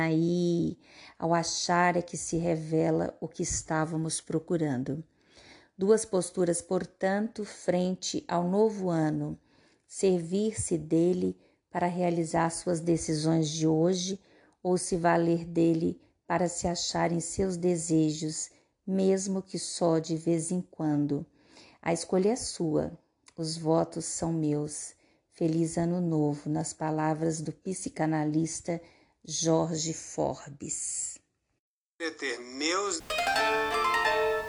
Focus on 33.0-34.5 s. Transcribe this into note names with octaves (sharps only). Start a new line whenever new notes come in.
D#5
F5
G5
A3 D4 A4 A5
A#3 F4 A4 D6
C6
A#5
A3 D#4 A4 A5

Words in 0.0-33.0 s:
aí, ao achar é que se revela o que estávamos procurando. Duas posturas, portanto, frente ao novo ano: servir-se dele para realizar suas decisões de hoje ou se valer dele para se achar em seus desejos, mesmo que só de vez em quando. A escolha é sua, os votos são meus. Feliz Ano Novo, nas palavras do psicanalista Jorge Forbes. Ter meus